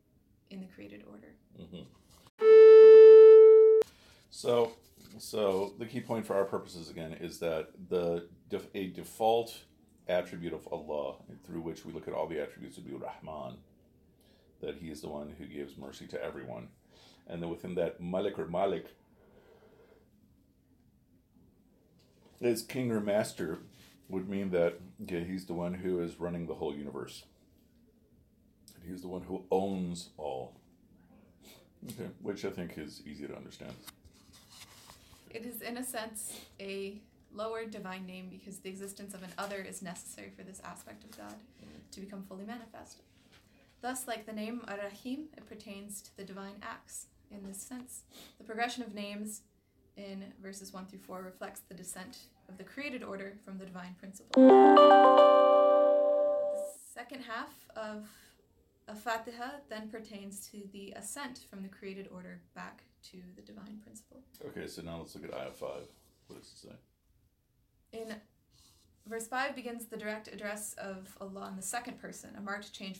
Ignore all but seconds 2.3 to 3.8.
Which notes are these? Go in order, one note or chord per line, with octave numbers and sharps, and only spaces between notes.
A4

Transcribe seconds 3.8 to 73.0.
So, so the key point for our purposes again is that the a default attribute of Allah through which we look at all the attributes would be Rahman, that He is the one who gives mercy to everyone, and then within that Malik or Malik is king or master would mean that He's the one who is running the whole universe, and He's the one who owns all. Okay, which I think is easy to understand. It is, in a sense, a lower divine name because the existence of an other is necessary for this aspect of God to become fully manifest. Thus, like the name Ar-Rahim, it pertains to the divine acts. In this sense, the progression of names in verses 1 through 4 reflects the descent of the created order from the divine principle. The second half of a Fatiha then pertains to the ascent from the created order back to the divine principle. Okay, so now let's look at ayah 5. What does it say? In verse 5 begins the direct address of Allah in the second person, a marked change